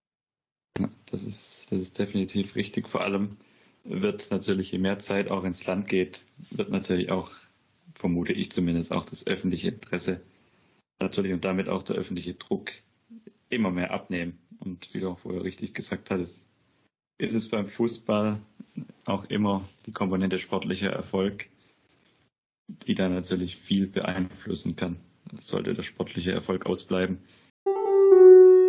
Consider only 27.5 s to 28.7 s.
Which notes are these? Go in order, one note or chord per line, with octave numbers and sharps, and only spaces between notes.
G4
A4
G4
F#4